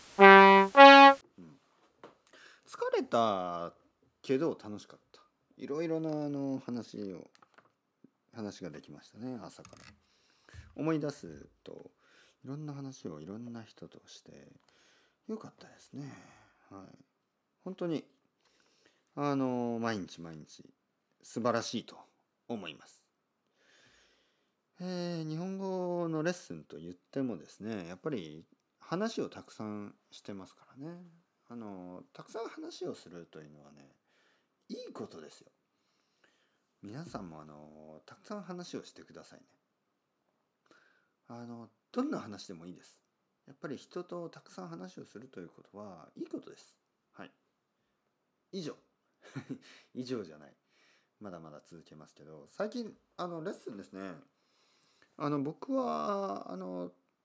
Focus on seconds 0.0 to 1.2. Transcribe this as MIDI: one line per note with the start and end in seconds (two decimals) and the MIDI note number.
0.20 0.62 55
0.76 1.07 61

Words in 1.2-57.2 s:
うん、疲れたけど楽しかった。いろいろなあの話を話ができましたね朝から。思い出すといろんな話をいろんな人としてよかったですね。はい。本当にあの毎日毎日素晴らしいと思います。えー日本語のレッスンと言ってもですねやっぱり話をたくさんしてますからね。あのたくさん話をするというのはねいいことですよ。皆さんもあのたくさん話をしてくださいね。あのどんな話でもいいです。やっぱり人とたくさん話をするということはいいことです。はい。以上。以上じゃない。まだまだ続けますけど。最近あのレッスンですね。あの僕はあの